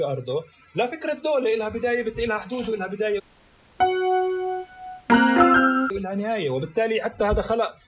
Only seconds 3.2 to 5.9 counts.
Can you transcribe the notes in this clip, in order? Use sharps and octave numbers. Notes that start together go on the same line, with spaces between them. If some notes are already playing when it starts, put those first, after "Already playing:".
F#4 F#5
A#3 C4 A#5 F#6
F4 F5 E6
F6 G6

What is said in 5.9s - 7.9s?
ولها نهاية. وبالتالي حتى هذا خلق